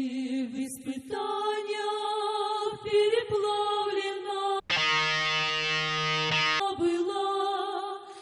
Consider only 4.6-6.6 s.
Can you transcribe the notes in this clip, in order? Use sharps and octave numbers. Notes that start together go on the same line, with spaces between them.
F3
D#3
D#3